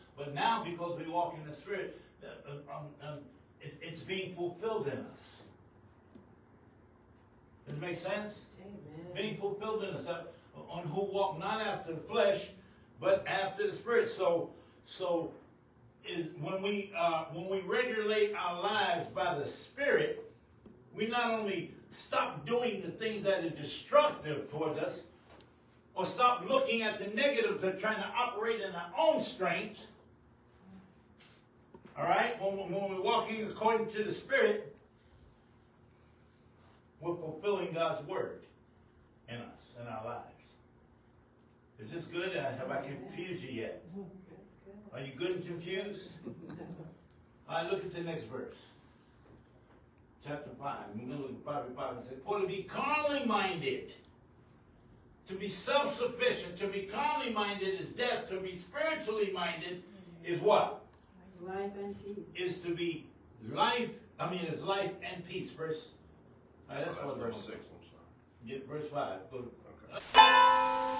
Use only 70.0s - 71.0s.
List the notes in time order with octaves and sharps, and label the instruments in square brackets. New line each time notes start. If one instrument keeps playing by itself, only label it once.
[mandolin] C4 B4 A5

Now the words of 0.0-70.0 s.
but now because we walk in the spirit, uh, um, um, it, it's being fulfilled in us. Does it make sense? Amen. being fulfilled in us, that on who walk not after the flesh, but after the spirit. So, so is when we uh, when we regulate our lives by the spirit, we not only stop doing the things that are destructive towards us, or stop looking at the negatives are trying to operate in our own strength. All right, when, when we're walking according to the spirit, we're fulfilling God's word in us, in our lives. Is this good? Uh, Have I confused you yet? Are you good and confused? All right, look at the next verse. Chapter 5. We're going to look at 5 and 5 and say, For to be carnally minded, to be self sufficient, to be carnally minded is death, to be spiritually minded is what? Life and peace. Is to be life, I mean, is life and peace. Verse. All right, that's That's verse verse six, I'm sorry. Get verse 5. Go. Okay. Oh,